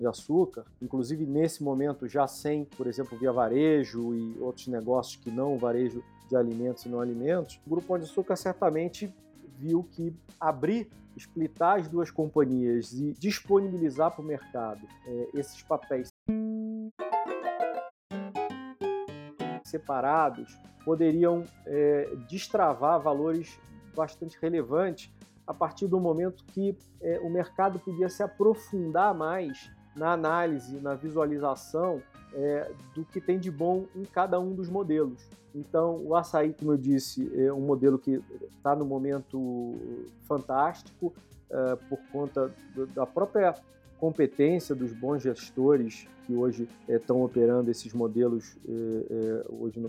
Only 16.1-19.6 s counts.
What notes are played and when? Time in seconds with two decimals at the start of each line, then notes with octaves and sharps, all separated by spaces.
16.28 A3
16.99 F4 F#4 D#5 G5
17.12 G#4 F5 A5
17.26 E4 F#4 C5
17.43 F4 D#5 F5
17.60 E4 B4 E5 F5
17.74 C5 F5
18.11 G3 A3 C5 C#5
18.35 E4 G#4 F#5 G#5
18.50 C4
18.81 G4 G#5
19.08 D3
19.39 D3 E3 B3 C#4 F#4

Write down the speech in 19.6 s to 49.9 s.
separados poderiam é, destravar valores bastante relevantes a partir do momento que é, o mercado podia se aprofundar mais na análise, na visualização é, do que tem de bom em cada um dos modelos. Então, o açaí, como eu disse, é um modelo que está no momento fantástico é, por conta do, da própria competência dos bons gestores que hoje estão é, operando esses modelos é, é, hoje no